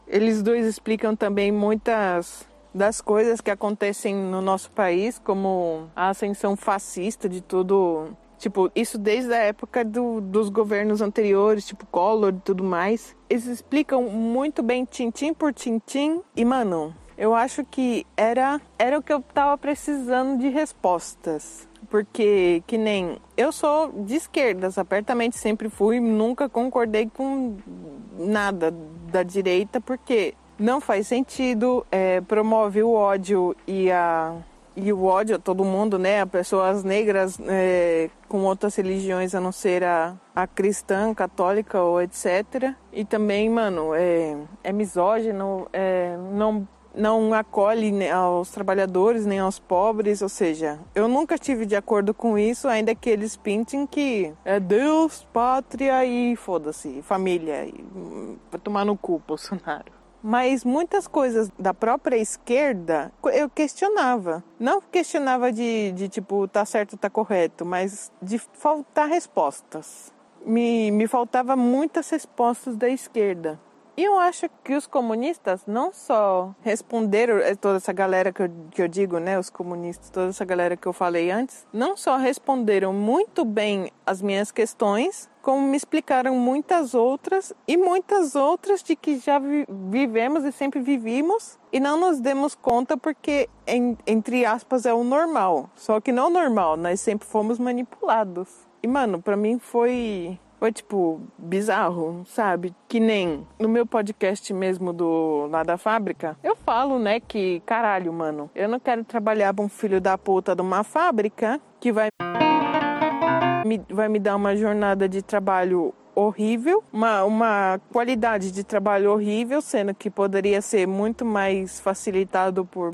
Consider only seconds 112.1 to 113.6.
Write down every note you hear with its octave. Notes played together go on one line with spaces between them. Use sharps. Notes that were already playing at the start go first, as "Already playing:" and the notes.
F3
A#3
D#4
C#4
F3 D4
D#4
A#3 D4
A#3
D#4
C#4
E4
C3
C3 F4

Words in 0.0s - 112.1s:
Eles dois explicam também muitas das coisas que acontecem no nosso país, como a ascensão fascista de tudo. Tipo, isso desde a época do, dos governos anteriores, tipo Collor e tudo mais. Eles explicam muito bem, tintim por tintim. E, mano, eu acho que era, era o que eu tava precisando de respostas. Porque, que nem. Eu sou de esquerdas, apertamente sempre fui, nunca concordei com nada da direita, porque não faz sentido, é, promove o ódio e a e o ódio a todo mundo, né? A pessoas negras é, com outras religiões a não ser a, a cristã, católica ou etc. E também, mano, é, é misógino, é, não não acolhe aos trabalhadores nem aos pobres, ou seja, eu nunca tive de acordo com isso, ainda que eles pintem que é Deus, pátria e foda-se, família, e, pra tomar no cu, Bolsonaro. Mas muitas coisas da própria esquerda eu questionava. Não questionava de, de tipo, tá certo, tá correto, mas de faltar respostas. Me, me faltava muitas respostas da esquerda. Eu acho que os comunistas não só responderam, eh, toda essa galera que eu, que eu digo, né, os comunistas, toda essa galera que eu falei antes, não só responderam muito bem as minhas questões, como me explicaram muitas outras e muitas outras de que já vivemos e sempre vivimos e não nos demos conta porque, entre aspas, é o normal. Só que não normal, nós sempre fomos manipulados. E, mano, para mim foi foi tipo bizarro, sabe? Que nem no meu podcast mesmo do lá da fábrica, eu falo, né, que caralho, mano, eu não quero trabalhar pra um filho da puta de uma fábrica que vai